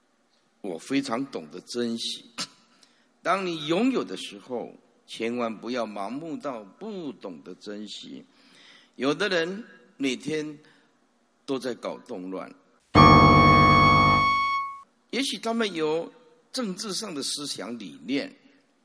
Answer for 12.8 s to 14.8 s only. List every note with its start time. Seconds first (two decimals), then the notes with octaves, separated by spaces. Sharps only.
12.95 G1 D#2 C#6 D6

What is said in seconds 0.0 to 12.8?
我非常懂得珍惜。当你拥有的时候，千万不要盲目到不懂得珍惜。有的人每天都在搞动乱，